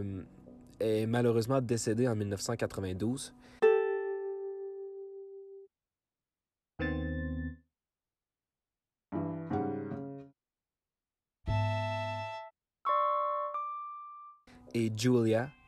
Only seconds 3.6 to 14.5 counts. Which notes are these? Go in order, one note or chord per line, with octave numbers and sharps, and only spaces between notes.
G4 A4
D#2 D#3 B3 C4 C5 A6
G2 E3
G#2 C#3 G3 F#5
C#3
G#2 B3 E5 A5
D5 C6 C#6 E6
D6